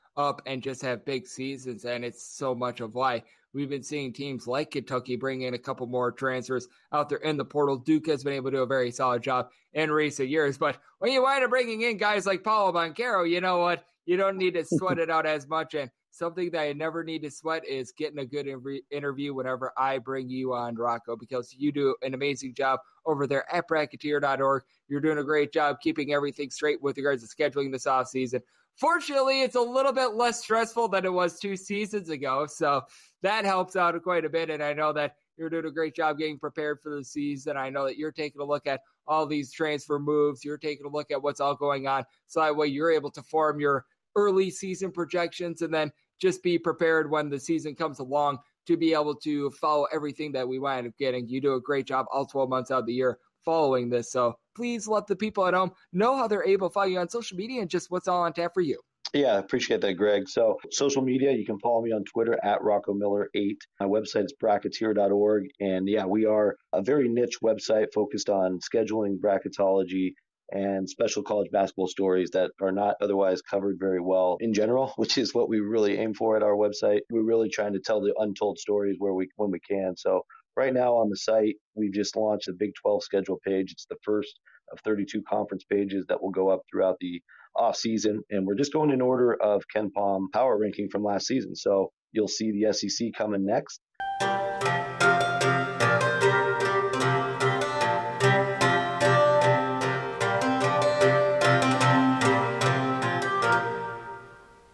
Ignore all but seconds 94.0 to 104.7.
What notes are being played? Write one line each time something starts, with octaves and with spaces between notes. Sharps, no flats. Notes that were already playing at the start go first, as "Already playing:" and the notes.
Already playing: G5
A#2 G3
C3 F3
C3 F3 F5
F5
C3 F3 F5
A#2 F3 D5
C5
C3 G3 A#4
A#2 G3 G4
C4
C3 F3 A#3
C3 G3 F4
D4
A#2 F3
C3 G3
C3 F3 F4
C3 F3 D4
C3 F3 C4
C3 F3 A#3
A#2 G3 A#3
C4
C3 F3 D4
D4
C3 F3
C3 F3 F4
C4
D4
C3 F3 C4
A#2 G3 A#3
C3 F3 C4
A#2 F3 F4
G4
A#2 F3 A#4
G4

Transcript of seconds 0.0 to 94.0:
up and just have big seasons. And it's so much of why we've been seeing teams like Kentucky bring in a couple more transfers out there in the portal. Duke has been able to do a very solid job in recent years. But when you wind up bringing in guys like Paolo Banchero, you know what? You don't need to sweat it out as much. And something that I never need to sweat is getting a good interview whenever I bring you on, Rocco, because you do an amazing job over there at bracketeer.org. You're doing a great job keeping everything straight with regards to scheduling this off season. Fortunately, it's a little bit less stressful than it was two seasons ago. So that helps out quite a bit. And I know that you're doing a great job getting prepared for the season. I know that you're taking a look at all these transfer moves. You're taking a look at what's all going on. So that way you're able to form your early season projections and then just be prepared when the season comes along to be able to follow everything that we wind up getting. You do a great job all 12 months out of the year following this. So please let the people at home know how they're able to follow you on social media and just what's all on tap for you. Yeah, appreciate that, Greg. So, social media, you can follow me on Twitter at Rocco Miller8. My website is bracketeer.org. And yeah, we are a very niche website focused on scheduling, bracketology, and special college basketball stories that are not otherwise covered very well in general, which is what we really aim for at our website. We're really trying to tell the untold stories where we when we can. So Right now on the site, we've just launched the Big 12 schedule page. It's the first of 32 conference pages that will go up throughout the off season. And we're just going in order of KenPom power ranking from last season. So you'll see the SEC coming next.